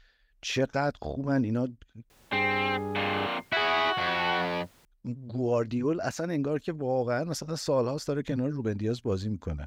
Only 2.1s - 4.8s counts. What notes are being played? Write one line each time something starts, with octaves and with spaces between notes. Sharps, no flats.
G2 C4 G#4
F2 A#2
E4 F#4 G#4 F#5
F2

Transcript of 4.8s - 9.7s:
گواردیول اصلا انگار که واقعا مثلا سالهاست داره کنار روبن دیاز بازی می‌کنه.